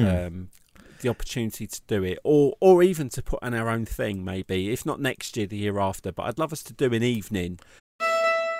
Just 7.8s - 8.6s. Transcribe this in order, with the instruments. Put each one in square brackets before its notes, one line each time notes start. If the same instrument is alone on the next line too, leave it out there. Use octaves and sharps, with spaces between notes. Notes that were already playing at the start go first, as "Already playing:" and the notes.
[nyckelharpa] E5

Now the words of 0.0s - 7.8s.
um, the opportunity to do it, or or even to put on our own thing, maybe if not next year, the year after. But I'd love us to do an evening